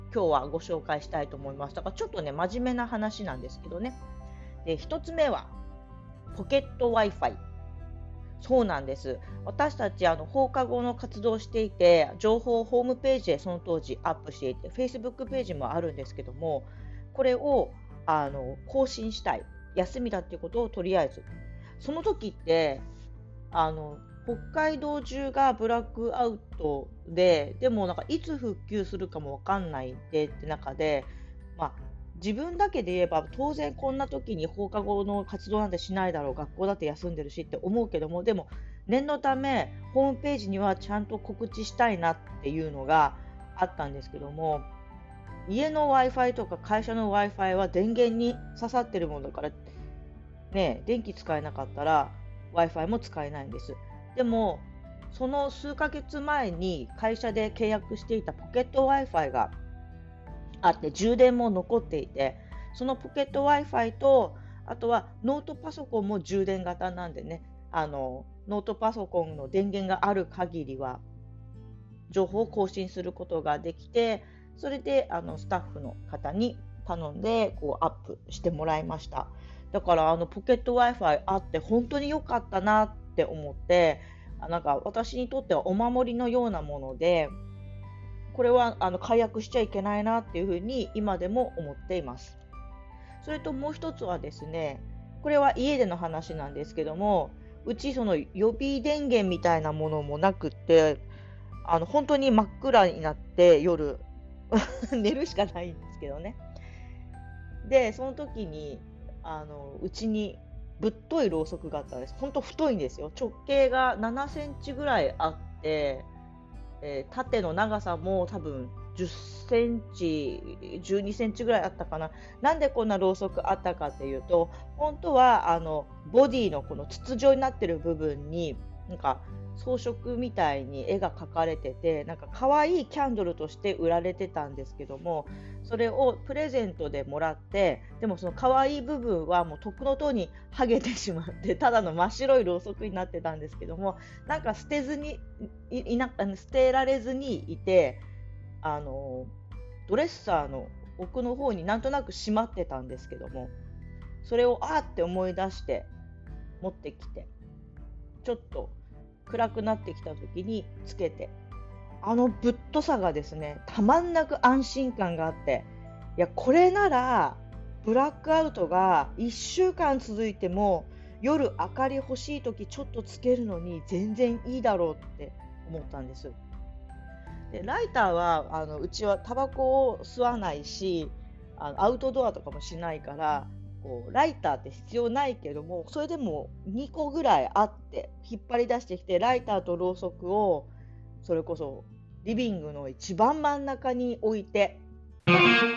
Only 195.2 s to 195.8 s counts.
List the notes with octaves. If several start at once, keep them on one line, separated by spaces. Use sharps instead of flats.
F3
F#4
F4
A#3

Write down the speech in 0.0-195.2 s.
今日はご紹介したいと思います。だからちょっとね、真面目な話なんですけどね。で、1つ目は、ポケット Wi-Fi。そうなんです。私たちあの放課後の活動をしていて、情報をホームページでその当時アップしていて、Facebook ページもあるんですけども、これをあの更新したい、休みだっていうことをとりあえず。その時って、あの北海道中がブラックアウトで、でもなんかいつ復旧するかもわかんないでって中で、まあ、自分だけで言えば当然こんな時に放課後の活動なんてしないだろう学校だって休んでるしって思うけどもでも念のためホームページにはちゃんと告知したいなっていうのがあったんですけども 家の w i f i とか会社の w i f i は電源に刺さってるものだから ね電気使えなかったら w i f i も使えないんです。でも その数ヶ月前に会社で契約していたポケット w i f i が あって充電も残っていて そのポケット Wi-Fi とあとはノートパソコンも充電型なんでね あのノートパソコンの電源がある限りは情報を更新することができてそれであのスタッフの方に頼んでこうアップしてもらいました だからあのポケット Wi-Fi あって本当に良かったなって思って なんか私にとってはお守りのようなものでこれはあの解約しちゃいけないなっていうふうに今でも思っています。それともう一つはですね、これは家での話なんですけども、うちその予備電源みたいなものもなくって、あの本当に真っ暗になって夜寝るしかないんですけどね。で、その時にあのうちにぶっといろうそくがあったんです。本当太いんですよ。直径が7センチぐらいあって、えー、縦の長さも多分10センチ、12センチぐらいあったかな。なんでこんなろうそくあったかっていうと、本当はあのボディのこの筒状になってる部分になんか装飾みたいに絵が描かれててなんか可愛いキャンドルとして売られてたんですけどもそれをプレゼントでもらってでもその可愛い部分はもうとくのとに剥げてしまってただの真っ白いろうそくになってたんですけどもなんか捨てずにいな捨てられずにいてあのドレッサーの奥の方になんとなくしまってたんですけどもそれをあって思い出して持ってきてちょっと暗くなってきた時につけてあのぶっとさがですねたまんなく安心感があっていやこれなら ブラックアウトが1週間続いても 夜明かり欲しい時ちょっとつけるのに全然いいだろうって思ったんです。でライターはあのうちはタバコを吸わないしあのアウトドアとかもしないから こうライターって必要ないけどもそれでも2個ぐらいあって引っ張り出してきてライターとろうそくを それこそリビングの一番真ん中に置いて